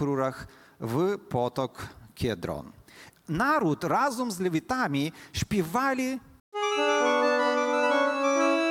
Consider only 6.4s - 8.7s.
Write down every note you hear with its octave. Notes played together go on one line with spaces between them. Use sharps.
G#4
D6
E6
D4
D6
B3
C#6
D4 A5
B5
B3
D6
D4
E6
B5
C#4 C#6
E6
C#4
D6
E4 E6